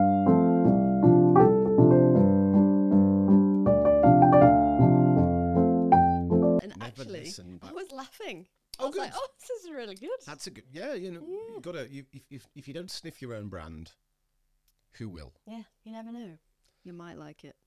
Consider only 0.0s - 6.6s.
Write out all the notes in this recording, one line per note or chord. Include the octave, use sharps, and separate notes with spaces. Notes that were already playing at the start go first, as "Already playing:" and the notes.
Already playing: G2 F5
F3 A3 C4 F4
C2
C3 F3 D4 F4
G4
C2 A4
A4
C3 F3 D4 F4
C5
G2
G3 D4
G2
G3 D4
D2 D5
D5
C3 F3 D4 F5
G5
D5
D2 F5
C3 F3 D4
F2
F3 A3 C4
F2 G5
F3 A3 C4
D5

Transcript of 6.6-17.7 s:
And Never actually, listen I was laughing. Oh, I Oh, was like, good. oh, this is really good. That's a good. Yeah, you know, you gotta. You, if, if if you don't sniff your own brand, who will? yeah, you never know. You might like it.